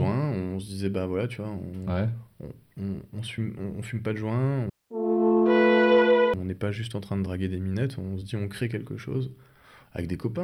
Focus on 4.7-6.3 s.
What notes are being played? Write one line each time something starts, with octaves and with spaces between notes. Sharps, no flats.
A3 F4 A4
B4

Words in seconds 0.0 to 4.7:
joint. On se disait, bah voilà, tu vois, on, Ouais. on, on, fume, on, on fume pas de joint.